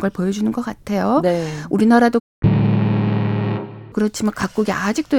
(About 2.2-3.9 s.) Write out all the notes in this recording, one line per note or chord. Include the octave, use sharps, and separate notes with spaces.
A2 D3 F#3 G#3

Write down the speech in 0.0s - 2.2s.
걸 보여주는 것 같아요. 네. 우리나라도